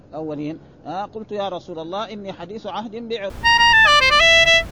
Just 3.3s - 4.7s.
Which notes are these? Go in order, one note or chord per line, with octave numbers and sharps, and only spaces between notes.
A#5
A#5
A5
D5
C5
D5
E5
E5